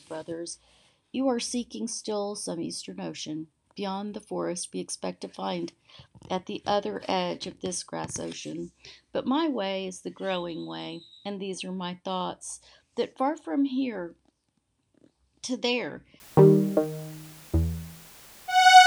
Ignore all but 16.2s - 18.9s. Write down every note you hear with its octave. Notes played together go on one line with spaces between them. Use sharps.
D#3 G3
D#3
E2
F#5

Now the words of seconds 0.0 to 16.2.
brothers. You are seeking still some eastern ocean. Beyond the forest, we expect to find at the other edge of this grass ocean. But my way is the growing way, and these are my thoughts that far from here to there